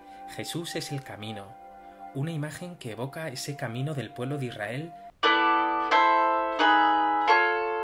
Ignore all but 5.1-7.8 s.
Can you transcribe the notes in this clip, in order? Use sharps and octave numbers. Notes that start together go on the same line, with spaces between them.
B3 E4 A4 D5
E4 A4 C5 E5
D#4 G#4 B4 E5
F4 A4 C#5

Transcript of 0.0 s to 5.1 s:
Jesús es el camino, una imagen que evoca ese camino del pueblo de Israel